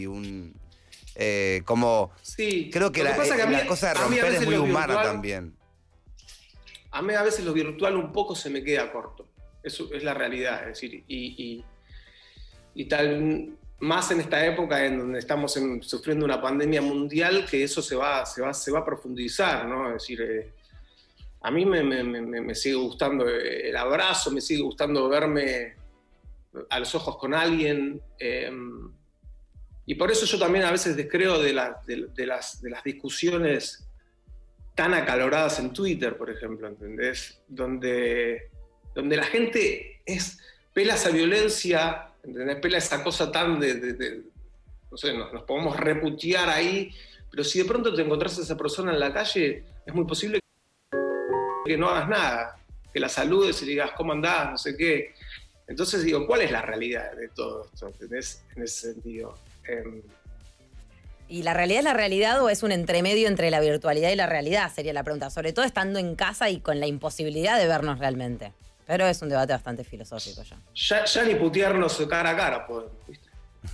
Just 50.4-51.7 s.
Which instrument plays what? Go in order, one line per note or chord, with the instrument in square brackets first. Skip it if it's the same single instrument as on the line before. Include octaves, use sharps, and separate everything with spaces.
[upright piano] C#4 [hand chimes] F#4 G#4 G#6
[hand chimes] B4 G#6 A6
[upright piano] G4 A#5
[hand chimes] C6 C#6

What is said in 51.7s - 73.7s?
que no hagas nada, que la saludes y le digas, ¿cómo andás? No sé qué. Entonces digo, ¿cuál es la realidad de todo esto? ¿Entendés? En ese sentido. Em, ¿Y la realidad es la realidad o es un entremedio entre la virtualidad y la realidad? Sería la pregunta. Sobre todo estando en casa y con la imposibilidad de vernos realmente. Pero es un debate bastante filosófico ya. ya, ya ni putearnos cara a cara podemos, ¿viste?